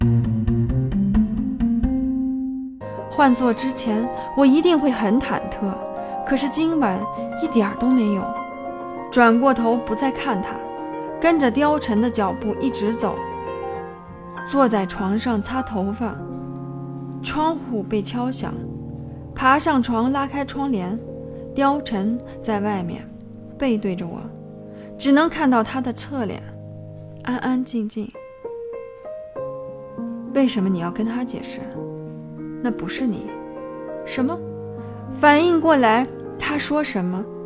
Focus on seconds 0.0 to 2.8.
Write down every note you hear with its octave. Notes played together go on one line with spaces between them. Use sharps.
A#2
A2
A#2
C3
G3
A3
C4
A#3
C4